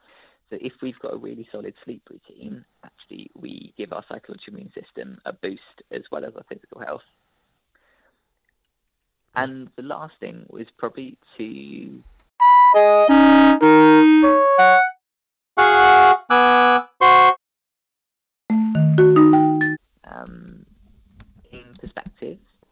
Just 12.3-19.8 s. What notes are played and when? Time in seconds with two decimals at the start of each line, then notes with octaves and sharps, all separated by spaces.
12.41 B5
12.74 G#4 D#5
13.09 C#4 D#4
13.62 D#4 A#4
14.24 C#5
14.59 F#5
15.58 F#4 G#4 F5 F#5 C#6
16.30 B3 G#5 D6 E6 F#6
17.01 F#4 C5 C6 C#6
18.50 A3
18.75 D#3
18.98 F#4
19.16 D#4
19.33 G5
19.61 A6